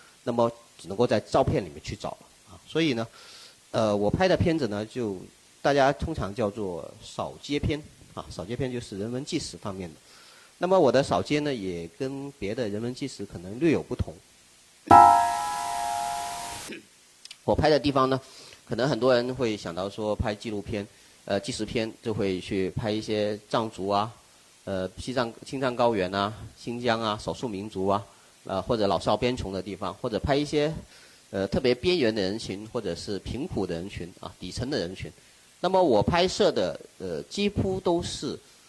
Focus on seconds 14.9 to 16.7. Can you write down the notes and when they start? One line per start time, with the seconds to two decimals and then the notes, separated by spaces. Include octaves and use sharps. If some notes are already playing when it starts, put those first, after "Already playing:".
14.91 F5 G5 G#5 A#5 B5 E6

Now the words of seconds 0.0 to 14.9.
那么只能够在照片里面去找了啊。所以呢，呃，我拍的片子呢，就大家通常叫做扫街片啊，扫街片就是人文纪实方面的。那么我的扫街呢，也跟别的人文纪实可能略有不同。